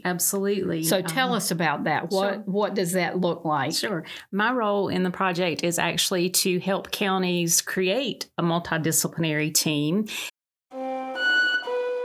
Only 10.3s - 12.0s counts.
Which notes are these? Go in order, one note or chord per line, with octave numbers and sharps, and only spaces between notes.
C4
F#6
B4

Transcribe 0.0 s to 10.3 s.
Absolutely. So tell Um, us about that. What sure. what does that look like? Sure. My role in the project is actually to help counties create a multidisciplinary team